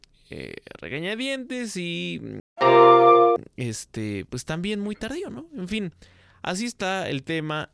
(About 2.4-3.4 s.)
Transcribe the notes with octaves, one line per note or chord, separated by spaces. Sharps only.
C3 C4 F4 A#4 A#5 D6